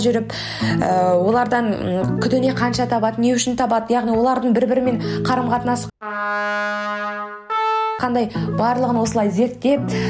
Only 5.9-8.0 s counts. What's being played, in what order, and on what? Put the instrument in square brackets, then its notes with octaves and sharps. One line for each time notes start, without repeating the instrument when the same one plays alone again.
[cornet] G#3
A4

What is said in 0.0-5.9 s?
жүріп ә, олардан күніне қанша табады не үшін табады яғни олардың бір бірімен қарым қатынасы